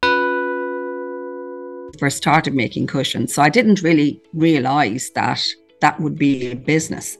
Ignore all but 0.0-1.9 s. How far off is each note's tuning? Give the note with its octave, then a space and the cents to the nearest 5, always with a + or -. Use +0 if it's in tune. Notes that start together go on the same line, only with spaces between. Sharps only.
C#4 +5 F4 +40 B4 +0